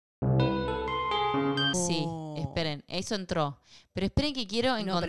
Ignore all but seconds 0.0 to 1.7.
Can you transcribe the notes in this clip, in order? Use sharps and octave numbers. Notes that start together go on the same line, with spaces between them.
C2
B4
A4
C6
G#4
C#3
G6